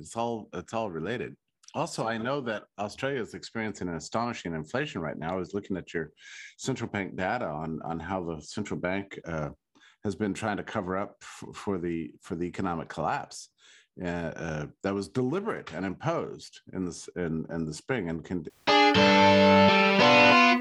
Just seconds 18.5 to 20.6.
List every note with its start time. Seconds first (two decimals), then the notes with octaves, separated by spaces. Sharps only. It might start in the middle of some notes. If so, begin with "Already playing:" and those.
18.68 D4 G#4
18.95 G2 D4 A4
19.69 G3
20.00 B3 D4 F4
20.31 F4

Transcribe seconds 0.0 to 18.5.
It's all it's all related. Also, I know that Australia is experiencing an astonishing inflation right now. I was looking at your central bank data on on how the central bank uh, has been trying to cover up f- for the for the economic collapse uh, uh, that was deliberate and imposed in this in, in the spring and can,